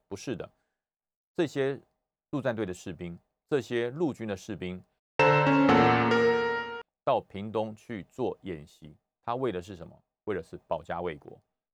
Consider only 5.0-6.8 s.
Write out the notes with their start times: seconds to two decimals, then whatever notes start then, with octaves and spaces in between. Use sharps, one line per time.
5.19 D3 A4 C5 A#5 E7
5.47 C#4
5.68 E2 A#2 A4 A#4 F#5
6.11 A#4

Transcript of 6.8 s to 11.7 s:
到屏东去做演习，他为的是什么？为的是保家卫国，